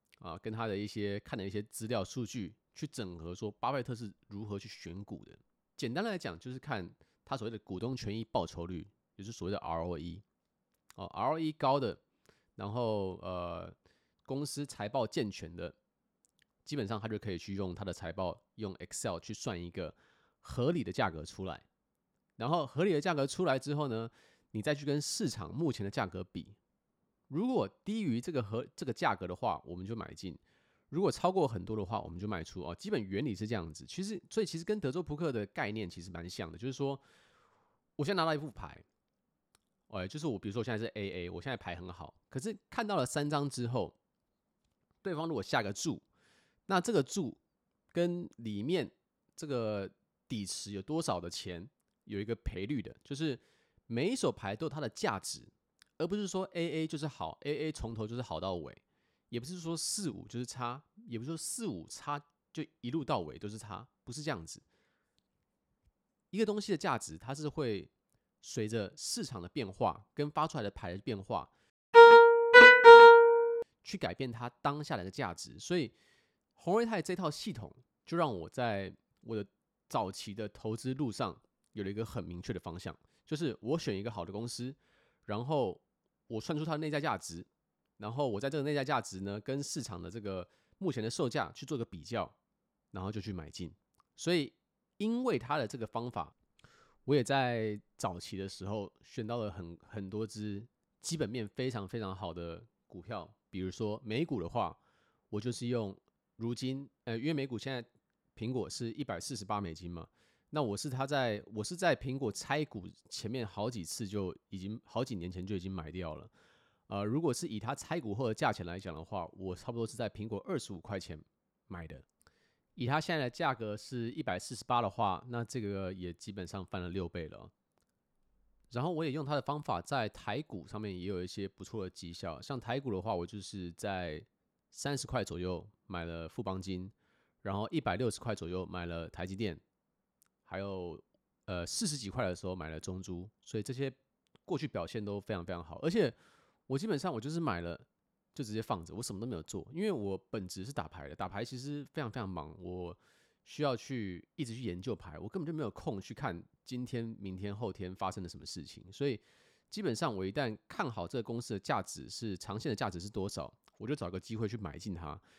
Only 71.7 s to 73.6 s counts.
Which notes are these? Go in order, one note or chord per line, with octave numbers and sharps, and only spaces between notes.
A#4
B4
A#4